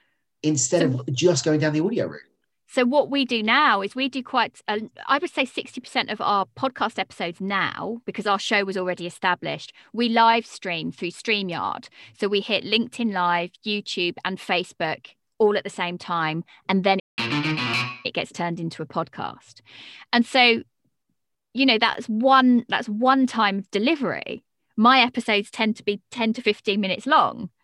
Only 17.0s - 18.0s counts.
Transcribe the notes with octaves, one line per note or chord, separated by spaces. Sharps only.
A#2
D3
D#3
B2
A#2
B2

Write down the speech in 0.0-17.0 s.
instead so, of just going down the audio route. So what we do now is we do quite—I uh, would say 60% of our podcast episodes now, because our show was already established, we live stream through StreamYard. So we hit LinkedIn Live, YouTube, and Facebook all at the same time, and then